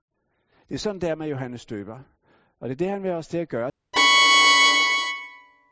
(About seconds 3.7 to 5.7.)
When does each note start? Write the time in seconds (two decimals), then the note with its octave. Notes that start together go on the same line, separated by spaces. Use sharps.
3.95 B5 C#6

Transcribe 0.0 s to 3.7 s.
Det er sådan, det er med Johannes Døber. Og det er det, han vil også til at gøre.